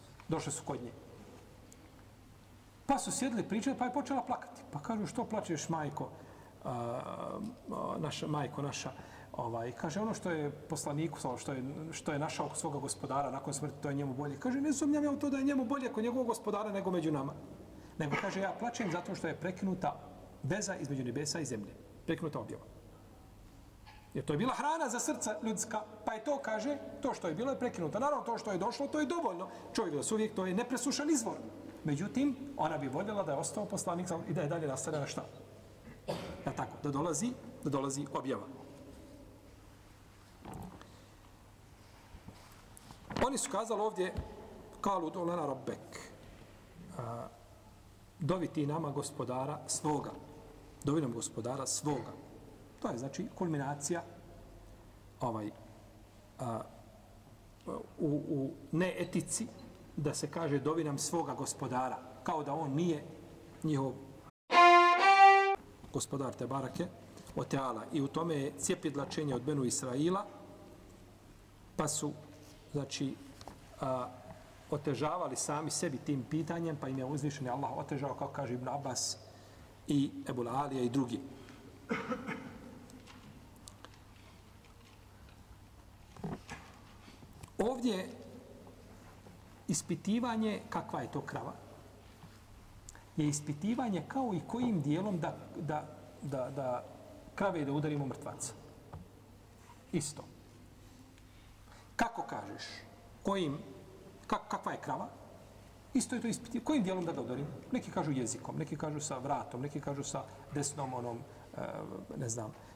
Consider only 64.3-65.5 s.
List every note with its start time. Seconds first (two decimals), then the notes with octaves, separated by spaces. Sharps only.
64.50 F4
64.98 G4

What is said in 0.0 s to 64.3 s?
Došli su kod nje. Pa su sjedili pričati, pa je počela plakati. Pa kažu, što plačeš, majko, a, a, naša, majko naša, ovaj, kaže, ono što je poslaniku, ono što je, što je našao svoga gospodara nakon smrti, to je njemu bolje. Kaže, ne sumnjam ja to da je njemu bolje kod njegovog gospodara nego među nama. Nego kaže, ja plačem zato što je prekinuta veza između nebesa i zemlje. Prekinuta objava. Jer to je bila hrana za srca ljudska, pa je to, kaže, to što je bilo je prekinuto. Naravno, to što je došlo, to je dovoljno. Čovjek da uvijek, to je nepresušan izvor. Međutim, ona bi voljela da je ostao poslanik i da je dalje nastavljena šta? Da tako, da dolazi, da dolazi objava. Oni su kazali ovdje, kalu dolana rabbek, a, dovi ti nama gospodara svoga dovinom gospodara svoga. To je znači kulminacija ovaj, a, u, u neetici da se kaže dovinam svoga gospodara. Kao da on nije njihov